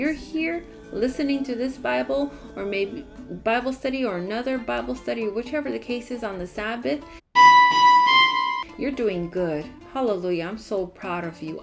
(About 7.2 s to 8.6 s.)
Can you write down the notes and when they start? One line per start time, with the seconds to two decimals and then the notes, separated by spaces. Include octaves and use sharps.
7.36 B5
7.71 B5
8.07 C6